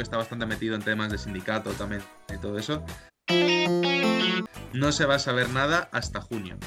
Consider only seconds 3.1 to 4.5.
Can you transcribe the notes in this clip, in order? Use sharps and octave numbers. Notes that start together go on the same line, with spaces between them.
F3 E4
D4
D#4
F3
C#4
A3 C4
F#3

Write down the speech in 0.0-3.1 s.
que está bastante metido en temas de sindicato también y todo eso,